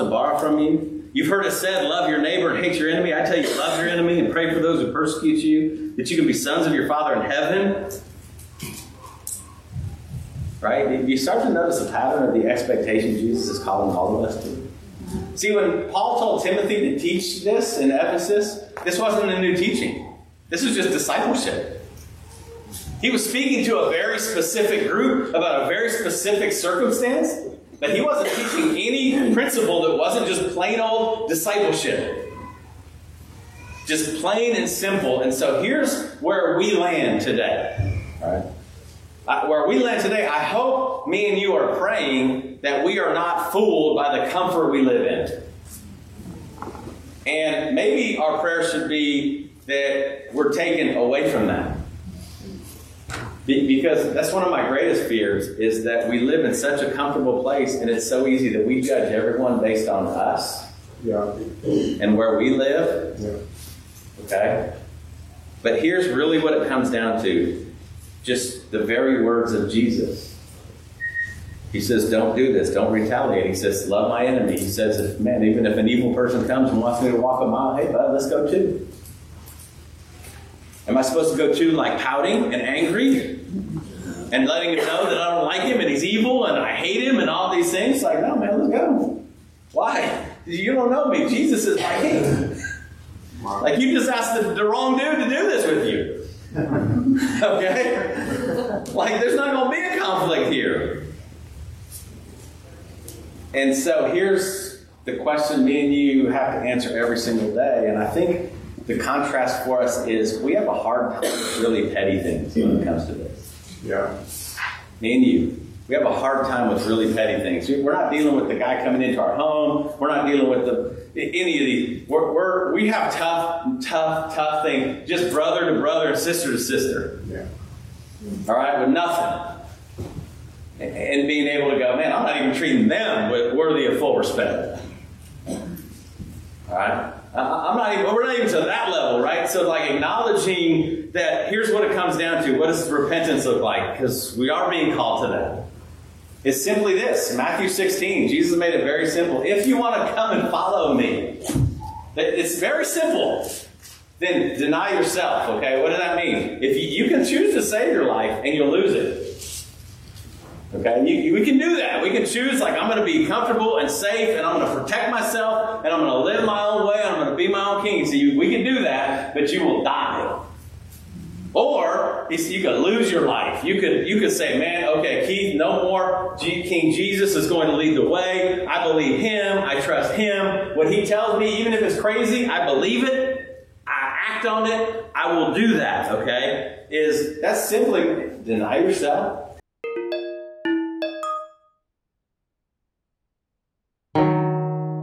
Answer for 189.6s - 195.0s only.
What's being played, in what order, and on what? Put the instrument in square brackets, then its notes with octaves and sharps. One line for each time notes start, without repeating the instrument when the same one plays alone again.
[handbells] A#4
F4
D#5
E4
D#5
D#6
[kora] D#3 F#3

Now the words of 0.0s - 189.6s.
to borrow from you. You've heard it said, love your neighbor and hate your enemy. I tell you, love your enemy and pray for those who persecute you, that you can be sons of your Father in heaven. Right? You start to notice a pattern of the expectation Jesus is calling all of us to. See, when Paul told Timothy to teach this in Ephesus, this wasn't a new teaching. This was just discipleship. He was speaking to a very specific group about a very specific circumstance, but he wasn't teaching any principle that wasn't just plain old discipleship. Just plain and simple. And so here's where we land today. Right? Uh, where we land today, I hope me and you are praying that we are not fooled by the comfort we live in. And maybe our prayer should be that we're taken away from that. Because that's one of my greatest fears is that we live in such a comfortable place and it's so easy that we judge everyone based on us yeah. and where we live. Yeah. Okay? But here's really what it comes down to just the very words of Jesus. He says, Don't do this, don't retaliate. He says, Love my enemy. He says, if, Man, even if an evil person comes and wants me to walk a mile, hey, bud, let's go too. Am I supposed to go too, like pouting and angry and letting him know that I don't like him and he's evil and I hate him and all these things? Like, no, man, let's go. Why? You don't know me. Jesus is my king. Like, you just asked the, the wrong dude to do this with you. okay? Like, there's not going to be a conflict here. And so here's the question me and you have to answer every single day. And I think the contrast for us is we have a hard time with really petty things when it comes to this. Yeah. Me and you. We have a hard time with really petty things. We're not dealing with the guy coming into our home. We're not dealing with the any of these. We're, we're we have tough, tough, tough things. Just brother to brother and sister to sister. Yeah. All right, with nothing. And being able to go, man, I'm not even treating them with worthy of full respect. All right? I'm not even, we're not even to that level, right? So, like, acknowledging that here's what it comes down to. What does repentance look like? Because we are being called to that. It's simply this Matthew 16. Jesus made it very simple. If you want to come and follow me, it's very simple. Then deny yourself, okay? What does that mean? If you, you can choose to save your life and you'll lose it. Okay, you, we can do that. We can choose, like, I'm going to be comfortable and safe, and I'm going to protect myself, and I'm going to live my own way, and I'm going to be my own king. So you, we can do that, but you will die. Or you could lose your life. You could you could say, man, okay, Keith, no more. King Jesus is going to lead the way. I believe him. I trust him. What he tells me, even if it's crazy, I believe it. I act on it. I will do that. Okay, is that's simply deny yourself,